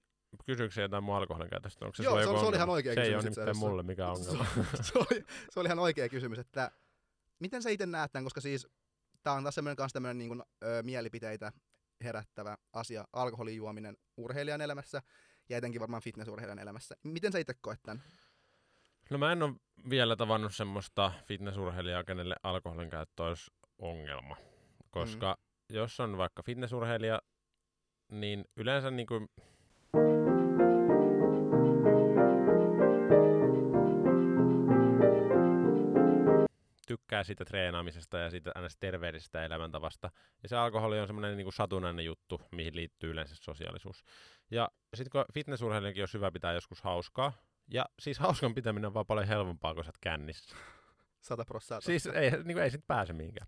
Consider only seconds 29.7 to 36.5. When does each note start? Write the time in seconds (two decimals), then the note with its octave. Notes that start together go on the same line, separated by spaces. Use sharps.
29.94 D#3 A#3 D#4
30.25 F3 C4 G4
30.56 F3 A#3 F4 C5
30.88 D3 G3 A#3 D#4 G4
31.20 D#3 G#3 C4
31.52 C3 D#3 A#3
31.83 C3 D#3 G#3 D#4
32.15 G3 C4 F4 A#4 D5
32.47 F3 G#3 D#4 A#4
32.78 A#3 D4 G4 C5
33.10 D#3 G#3 D#4 G#4 D5
33.41 C3 D#3 G#3
33.73 D#3 G3 A#3 D4 F4
34.04 F3 C4 G4 C5
34.37 C3 F3 G#3
34.68 A#2 F3 C4 G4
34.99 G#3 D#4 G4 A#4 D5
35.31 F3 C4 F4 C5
35.63 D3 G3 A#3
35.94 D3 F3 G#3 C4 F4
36.26 D#3 G#3 C4 D#4 G4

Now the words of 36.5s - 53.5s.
tykkää siitä treenaamisesta ja siitä ns. terveellisestä elämäntavasta. Ja se alkoholi on semmoinen niin kuin satunnainen juttu, mihin liittyy yleensä sosiaalisuus. Ja sitten kun fitnessurheilijankin olisi hyvä pitää joskus hauskaa, ja siis hauskan pitäminen on vaan paljon helpompaa, kun sä oot kännissä. 100 prosenttia. Siis ei, niin kuin, ei sit pääse mihinkään.